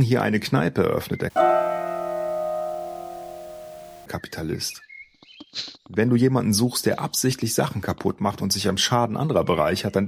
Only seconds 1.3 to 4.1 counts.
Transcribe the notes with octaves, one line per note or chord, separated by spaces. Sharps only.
F3 D#5 E5 F#5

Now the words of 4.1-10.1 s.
Kapitalist. Wenn du jemanden suchst, der absichtlich Sachen kaputt macht und sich am Schaden anderer bereichert, dann